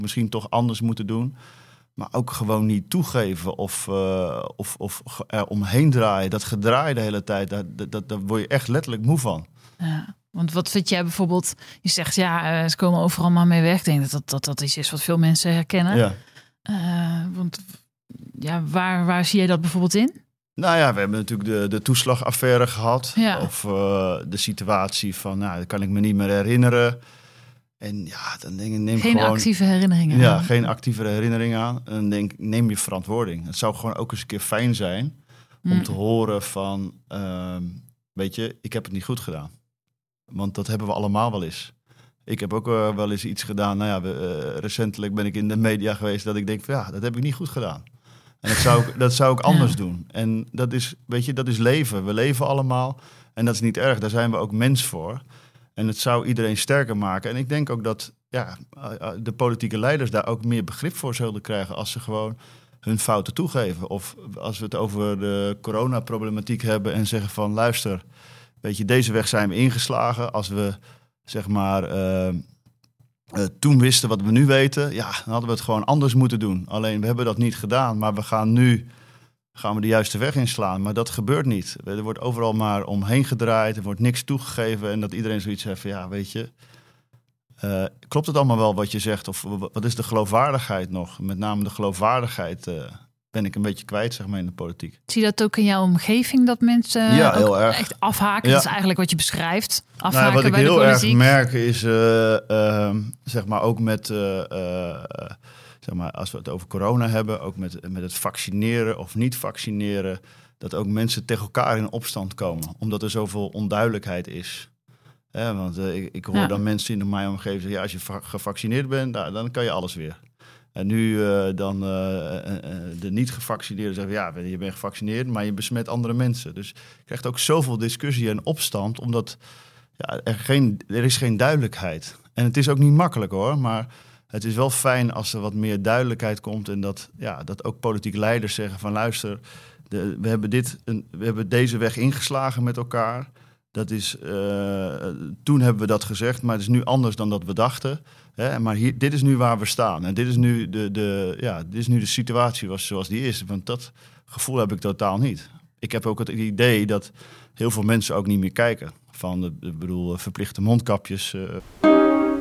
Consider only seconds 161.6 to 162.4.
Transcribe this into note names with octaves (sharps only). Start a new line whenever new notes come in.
C#4 D#4 G4